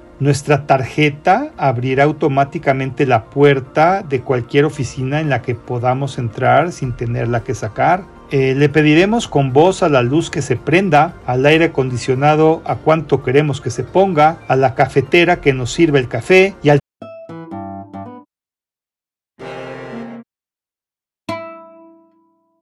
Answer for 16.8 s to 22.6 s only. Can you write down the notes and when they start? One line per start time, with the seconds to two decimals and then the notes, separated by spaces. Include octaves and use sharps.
17.02 E5
17.29 E3
17.51 G2
17.93 G2
18.06 B3
19.39 G1 F2 A2 C3 E3 G4 A#4
19.91 A#3
21.29 E4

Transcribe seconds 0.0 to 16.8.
Nuestra tarjeta abrirá automáticamente la puerta de cualquier oficina en la que podamos entrar sin tenerla que sacar. Eh, le pediremos con voz a la luz que se prenda, al aire acondicionado a cuánto queremos que se ponga, a la cafetera que nos sirva el café y al